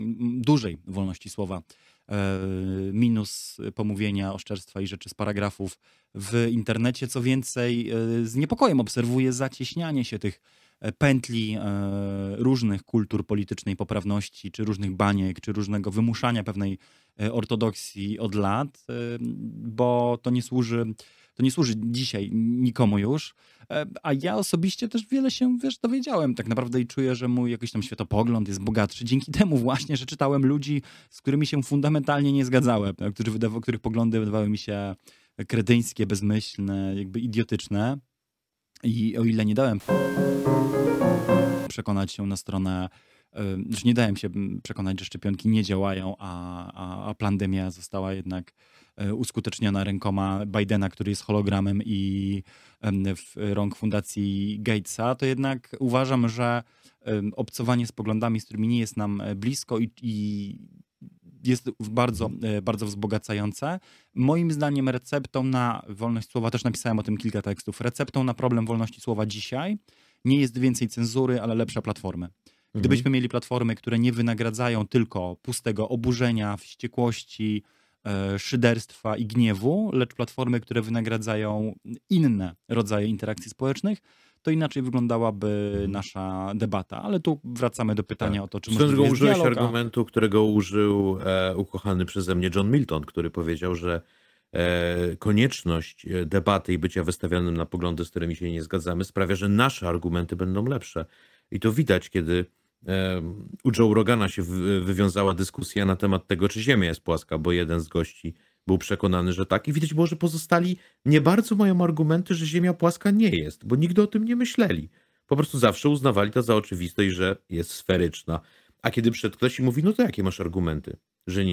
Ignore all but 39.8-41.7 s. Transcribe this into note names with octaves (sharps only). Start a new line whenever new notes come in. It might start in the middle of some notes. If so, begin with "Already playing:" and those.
C#3 F#3 C#4 C5
C#3 F#3 C#4
C3 D#3 G#3 C#4
D#3 G#3 C#4 G#4
A#4
A#2 F3 C4 C#5
A#2 F#3 C#4 C5